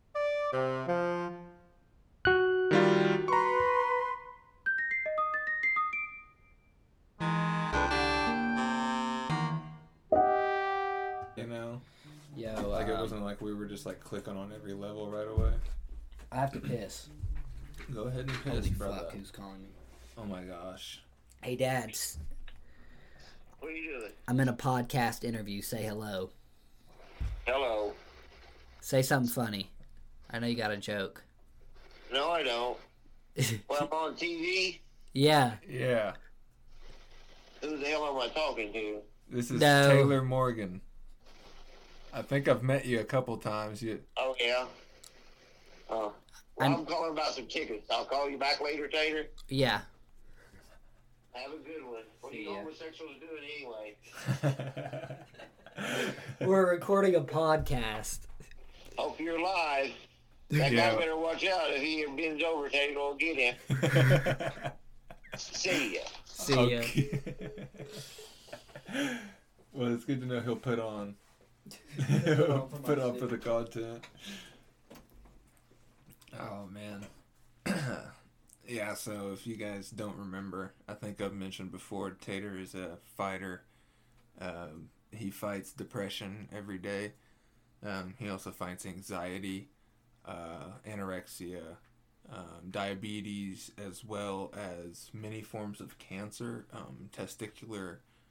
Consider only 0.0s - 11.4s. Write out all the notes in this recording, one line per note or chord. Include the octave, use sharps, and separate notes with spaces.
D5
C3
F3
F#4 F#6
D#3 G3 F4
B4 A#5 C6 C#6
G6
A#6
C7
D#5
D#6
A6
A#6
C7
D#6
D7
D#3 E3 G#3
C2 F2 G#3 D4 B4 G5
A2 D3 D4 G4
A#3
C3
E2 D#3 A#3
G4 D#5 F#5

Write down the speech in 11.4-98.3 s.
You know, Yo, like it um, wasn't like we were just like clicking on every level right away. I have to piss. Go ahead and Holy piss, fuck, brother. who's calling me? Oh my gosh. Hey, dads. What are you doing? I'm in a podcast interview. Say hello. Hello. Say something funny. I know you got a joke. No, I don't. Well, I'm on TV. yeah. Yeah. Who the hell am I talking to? This is No. Taylor Morgan. I think I've met you a couple times. You Oh, yeah. Oh. Well, I'm- I'm, calling about some tickets. I'll call you back later, Taylor. Yeah. Have a good one. What are See you ya. homosexuals doing anyway? We're recording a podcast. Hope you're live. That Yeah. guy better watch out. If he bends over, Tater will get him. See ya. See ya. Okay. well, it's good to know he'll put on. Put on for put on for the content. Oh man. yeah, so if you guys don't remember, I think I've mentioned before, Tater is a fighter. Um, he fights depression every day. Um, he also fights anxiety, uh, anorexia, um, diabetes, as well as many forms of cancer, um, testicular,